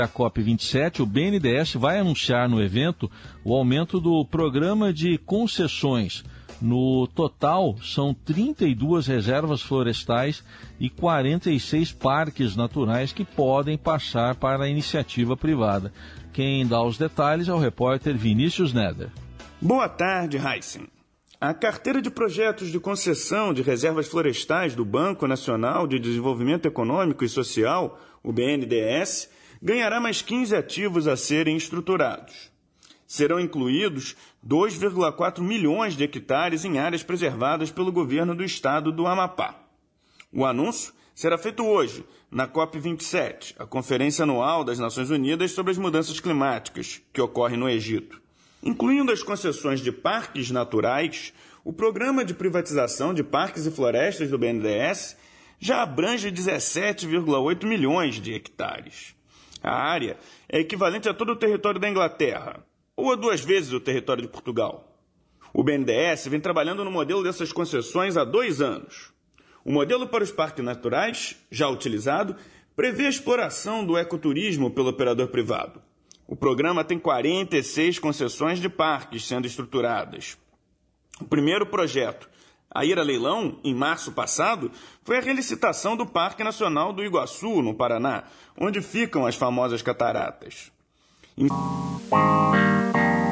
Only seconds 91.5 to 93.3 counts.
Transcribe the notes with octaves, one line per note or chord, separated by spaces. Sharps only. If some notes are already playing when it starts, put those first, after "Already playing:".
Already playing: F2 C#3 G3 A#3
G2 D#3 G#3 C4
G3 A#3
F2 D#3 G3 A#3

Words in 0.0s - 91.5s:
a COP27, o BNDES vai anunciar no evento o aumento do programa de concessões no total, são 32 reservas florestais e 46 parques naturais que podem passar para a iniciativa privada. Quem dá os detalhes é o repórter Vinícius Neder. Boa tarde, Heisen. A carteira de projetos de concessão de reservas florestais do Banco Nacional de Desenvolvimento Econômico e Social, o BNDES, ganhará mais 15 ativos a serem estruturados serão incluídos 2,4 milhões de hectares em áreas preservadas pelo governo do estado do Amapá. O anúncio será feito hoje, na COP27, a Conferência Anual das Nações Unidas sobre as Mudanças Climáticas, que ocorre no Egito. Incluindo as concessões de parques naturais, o programa de privatização de parques e florestas do BNDES já abrange 17,8 milhões de hectares. A área é equivalente a todo o território da Inglaterra, ou a duas vezes o território de Portugal. O BNDES vem trabalhando no modelo dessas concessões há dois anos. O modelo para os parques naturais, já utilizado, prevê a exploração do ecoturismo pelo operador privado. O programa tem 46 concessões de parques sendo estruturadas. O primeiro projeto a ir a leilão, em março passado, foi a relicitação do Parque Nacional do Iguaçu, no Paraná, onde ficam as famosas cataratas. Em